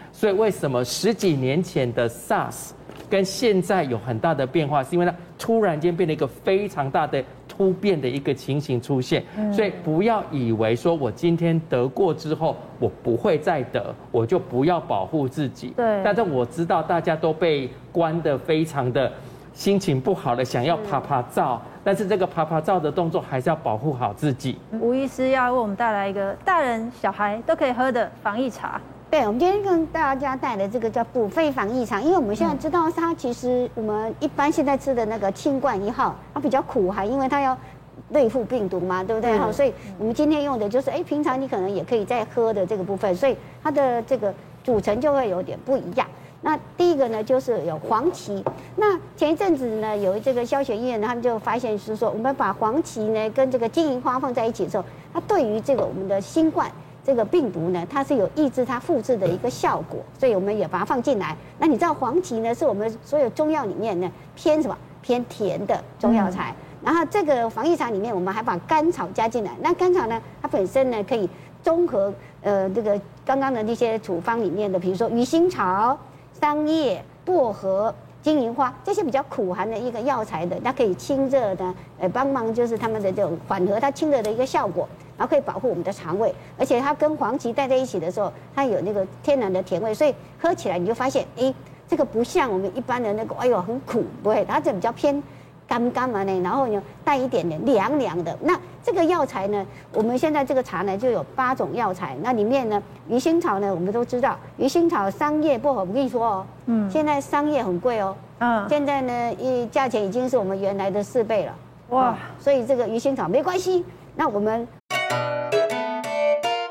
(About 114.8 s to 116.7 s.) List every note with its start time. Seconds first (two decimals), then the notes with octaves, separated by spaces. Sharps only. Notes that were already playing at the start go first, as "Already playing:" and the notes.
114.91 F#4 D#5 F5 F#5
115.10 B2 D4 D#5
115.52 D#3 E3 G#4 E5
115.70 A3 B3
116.04 A3 D4
116.43 F4 A#4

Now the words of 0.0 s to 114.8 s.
所以为什么十几年前的 SARS？跟现在有很大的变化，是因为它突然间变了一个非常大的突变的一个情形出现，所以不要以为说我今天得过之后我不会再得，我就不要保护自己。对。但是我知道大家都被关的非常的心情不好了，想要爬爬照，但是这个爬爬照的动作还是要保护好自己。吴医师要为我们带来一个大人小孩都可以喝的防疫茶。对，我们今天跟大家带的这个叫补肺防疫茶，因为我们现在知道它其实我们一般现在吃的那个清冠一号，它比较苦，还因为它要对付病毒嘛，对不对？好，所以我们今天用的就是，哎，平常你可能也可以在喝的这个部分，所以它的这个组成就会有点不一样。那第一个呢，就是有黄芪。那前一阵子呢，有这个消学医院呢，他们就发现是说，我们把黄芪呢跟这个金银花放在一起的时候，它对于这个我们的新冠。这个病毒呢，它是有抑制它复制的一个效果，所以我们也把它放进来。那你知道黄芪呢，是我们所有中药里面呢偏什么？偏甜的中药材。然后这个防疫茶里面，我们还把甘草加进来。那甘草呢，它本身呢可以综合呃这个刚刚的那些处方里面的，比如说鱼腥草、桑叶、薄荷、金银花这些比较苦寒的一个药材的，它可以清热的，呃帮忙就是他们的这种缓和它清热的一个效果。然后可以保护我们的肠胃，而且它跟黄芪带在一起的时候，它有那个天然的甜味，所以喝起来你就发现，哎，这个不像我们一般的那个，哎呦很苦，不会，它这比较偏甘甘嘛呢，然后呢带一点点凉凉的。那这个药材呢，我们现在这个茶呢就有八种药材，那里面呢鱼腥草呢我们都知道，鱼腥草、桑叶、薄荷，我跟你说哦，嗯，现在桑叶很贵哦，嗯，现在呢一价钱已经是我们原来的四倍了，哇，所以这个鱼腥草没关系，那我们。